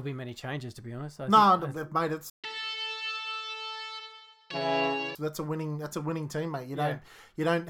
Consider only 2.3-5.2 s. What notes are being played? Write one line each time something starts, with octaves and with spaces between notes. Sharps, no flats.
A4
C#3 E3 C#5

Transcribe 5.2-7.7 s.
that's a winning that's a winning team, mate. You Yeah. don't you don't